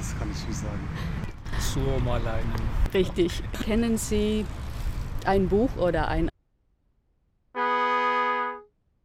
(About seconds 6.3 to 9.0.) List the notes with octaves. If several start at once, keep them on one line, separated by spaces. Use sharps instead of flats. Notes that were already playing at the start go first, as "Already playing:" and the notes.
B3 G#4